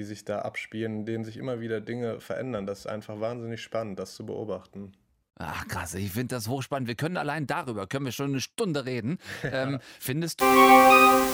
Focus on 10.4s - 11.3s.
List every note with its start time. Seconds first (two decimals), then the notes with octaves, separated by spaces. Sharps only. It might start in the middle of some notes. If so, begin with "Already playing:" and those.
Already playing: C4 G4
10.55 C#6
10.90 D#6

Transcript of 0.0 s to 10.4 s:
sich da abspielen, in denen sich immer wieder Dinge verändern, das ist einfach wahnsinnig spannend, das zu beobachten. Ach krass, ich finde das hochspannend. Wir können allein darüber, können wir schon eine Stunde reden. Ähm, findest